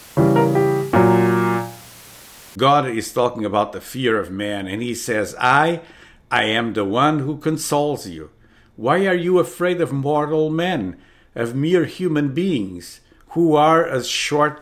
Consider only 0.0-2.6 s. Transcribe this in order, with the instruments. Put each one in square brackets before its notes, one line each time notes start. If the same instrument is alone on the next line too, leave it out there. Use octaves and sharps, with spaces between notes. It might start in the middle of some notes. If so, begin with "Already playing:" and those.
[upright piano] C#3 E3 G3
A#4
G4
A#2 F#3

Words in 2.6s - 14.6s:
God is talking about the fear of man, and he says, I, I am the one who consoles you. Why are you afraid of mortal men, of mere human beings, who are as short